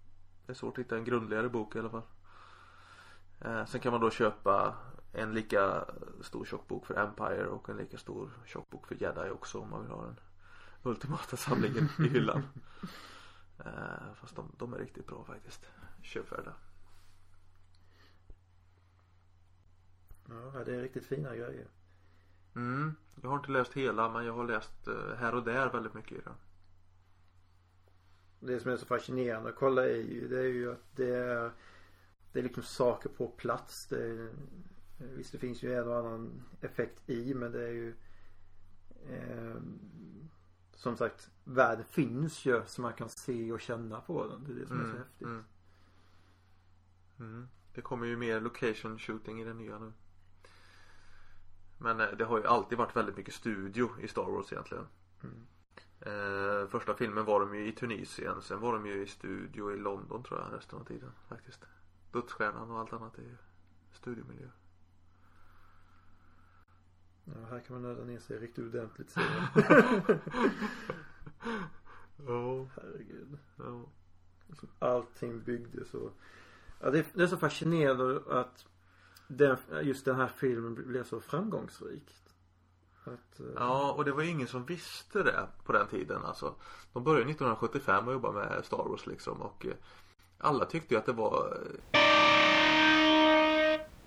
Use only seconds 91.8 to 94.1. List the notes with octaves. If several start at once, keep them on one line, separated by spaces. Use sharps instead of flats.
D#4 D5